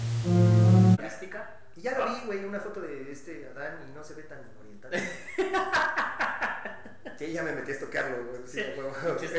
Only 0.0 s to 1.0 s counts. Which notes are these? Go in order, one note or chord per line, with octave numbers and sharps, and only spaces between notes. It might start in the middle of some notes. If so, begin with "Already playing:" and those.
Already playing: A#2
A2 F3
F#3